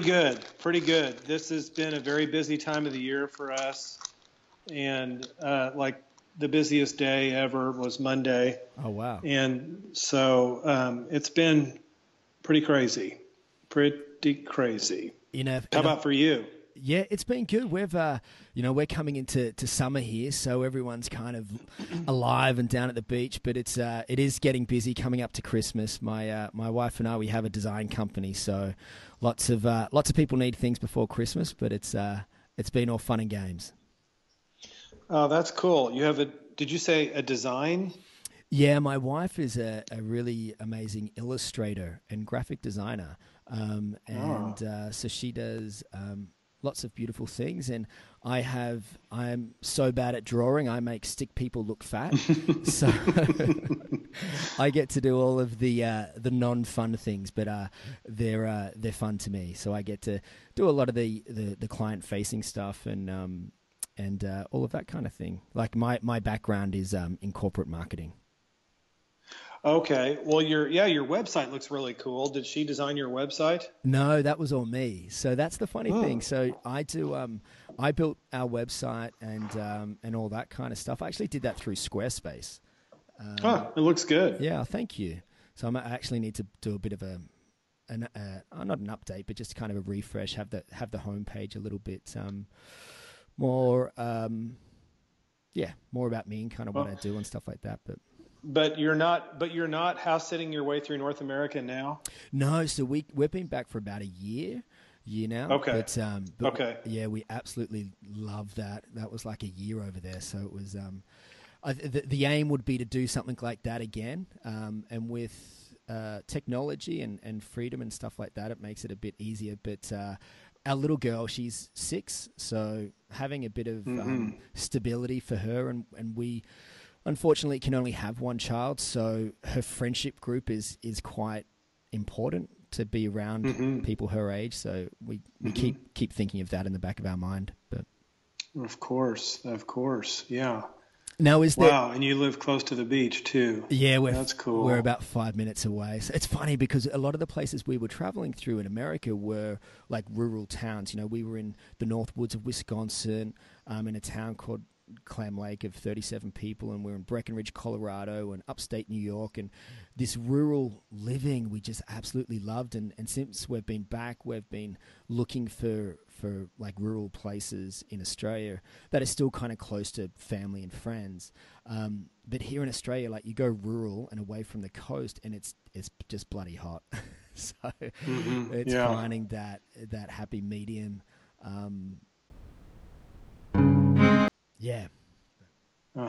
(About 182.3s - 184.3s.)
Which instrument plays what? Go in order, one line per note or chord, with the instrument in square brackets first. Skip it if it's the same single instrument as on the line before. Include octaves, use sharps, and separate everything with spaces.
[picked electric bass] G2 C#3
[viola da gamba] G#3 C4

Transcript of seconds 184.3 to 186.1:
yeah, uh